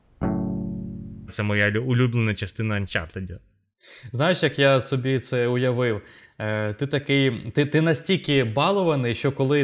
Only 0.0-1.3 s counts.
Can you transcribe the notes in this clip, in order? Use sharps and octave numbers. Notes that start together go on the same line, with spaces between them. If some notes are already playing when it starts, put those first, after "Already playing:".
F#1 F#2 A2